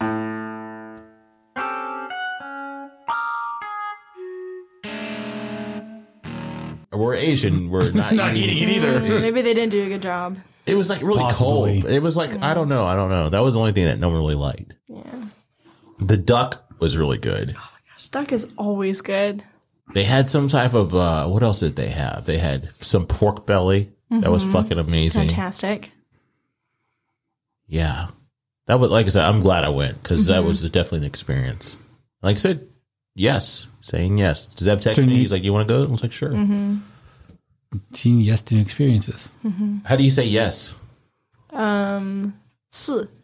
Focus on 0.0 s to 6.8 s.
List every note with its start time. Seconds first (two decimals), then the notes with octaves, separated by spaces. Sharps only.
0.01 A2
1.56 C4 C#4 G4 A4
2.10 F#5
2.40 C#4
3.08 A#5 D6 D#6 F6
3.62 G#4
4.15 F#4
4.84 G#3 A3 D4
6.25 D#2 A#2 F#3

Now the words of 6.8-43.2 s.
Or were Asian were not, Not eating. eating it either. Mm, Maybe they didn't do a good job. It was like really Possibly. cold. It was like I don't know, I don't know. That was the only thing that no one really liked. Yeah. The duck was really good. Oh my gosh. Duck is always good. They had some type of uh what else did they have? They had some pork belly that was mm-hmm. fucking amazing. Fantastic. Yeah. That was, like I said, I'm glad I went because that mm-hmm. was definitely an experience. Like I said, yes, saying yes. Zev texted me. He's like, you want to go? I was like, sure. Mm-hmm. Seeing yes to new experiences. How do you say yes? Um, 是.